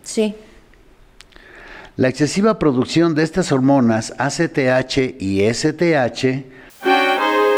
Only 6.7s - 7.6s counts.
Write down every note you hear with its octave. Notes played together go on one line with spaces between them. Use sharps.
C#4 D4 F#4 G5
D#4 G#4 C5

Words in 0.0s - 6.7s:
Sí. La excesiva producción de estas hormonas ACTH y STH